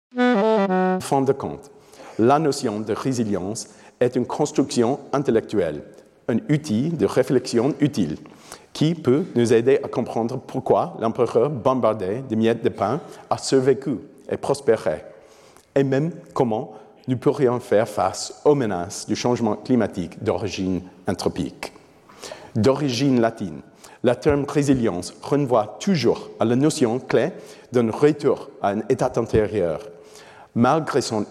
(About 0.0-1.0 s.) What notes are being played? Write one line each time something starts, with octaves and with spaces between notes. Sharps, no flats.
B3
G3
A3
G3
F#3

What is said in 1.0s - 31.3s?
fin de compte, la notion de résilience est une construction intellectuelle, un outil de réflexion utile qui peut nous aider à comprendre pourquoi l'empereur bombardé de miettes de pain a survécu et prospéré, et même comment nous pourrions faire face aux menaces du changement climatique d'origine anthropique d'origine latine. Le terme résilience renvoie toujours à la notion clé d'un retour à un état antérieur. Malgré son